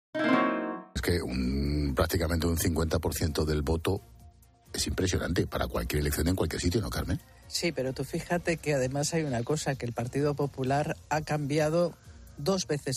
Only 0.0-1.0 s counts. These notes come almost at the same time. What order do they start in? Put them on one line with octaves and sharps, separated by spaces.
D#4 E4 A#3 C4 F#3